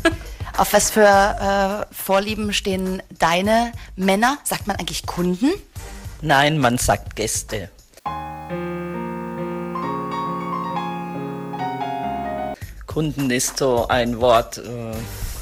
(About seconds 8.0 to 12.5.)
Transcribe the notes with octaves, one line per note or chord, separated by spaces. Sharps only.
D#2 G#5 C6
F3
A#3
F3
C6
C#3 A#5 C#6
A#5 C#6
F3
C#6
C6
A#5
F3
G#5 C6
C#3
G#5
C3 F#5 A#5
F5 G#5
C#2 F5
D#5
F#5